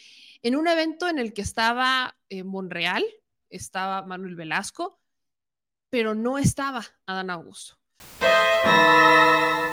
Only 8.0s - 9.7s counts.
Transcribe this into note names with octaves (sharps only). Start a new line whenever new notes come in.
A4 C5 D#5 E5
D#3 B4 E5 A5 C6 A#6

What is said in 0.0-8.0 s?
En un evento en el que estaba eh, Monreal, estaba Manuel Velasco, pero no estaba Adán Augusto.